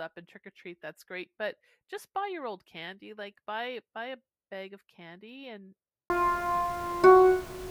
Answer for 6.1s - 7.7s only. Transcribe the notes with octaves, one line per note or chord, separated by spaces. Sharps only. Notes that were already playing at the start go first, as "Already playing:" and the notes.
Already playing: F4
F#4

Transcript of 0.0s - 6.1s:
up and trick or treat, that's great. But just buy your old candy. Like buy buy a bag of candy and